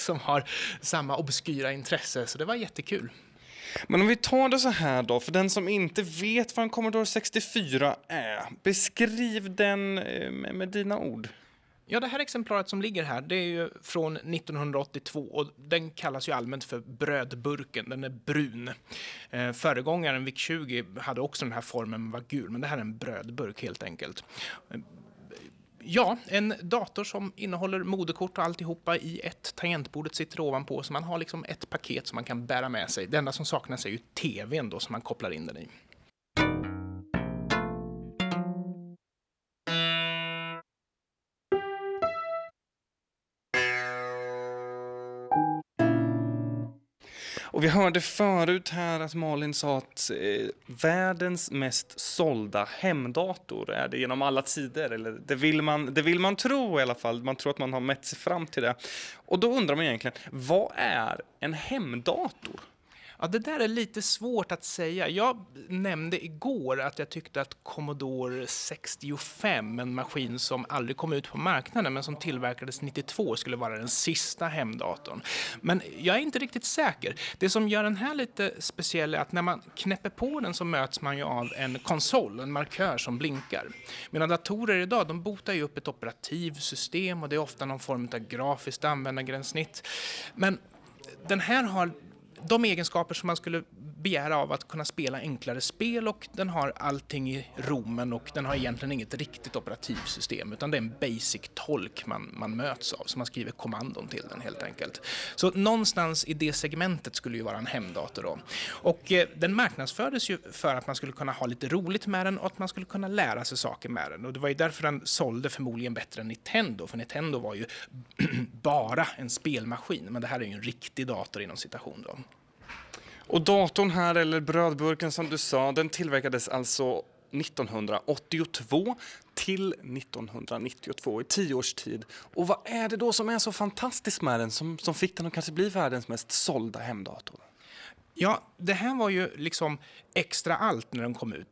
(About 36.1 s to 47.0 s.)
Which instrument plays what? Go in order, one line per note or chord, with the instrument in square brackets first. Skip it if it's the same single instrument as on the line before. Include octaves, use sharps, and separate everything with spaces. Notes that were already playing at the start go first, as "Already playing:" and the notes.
[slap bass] E1 F#2 [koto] D#4 B4 D5
[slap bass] F#2
A#1 C3
[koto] A3 F4 B4
[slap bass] F#3 [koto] F5
[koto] F3
[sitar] E3
[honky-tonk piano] G4
E5
[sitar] B2 [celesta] G#6 A6 [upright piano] C7
[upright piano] D#3 G5 [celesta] G#5
[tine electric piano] A#2 A#3 [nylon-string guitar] C#3 D4 F5 [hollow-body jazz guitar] E4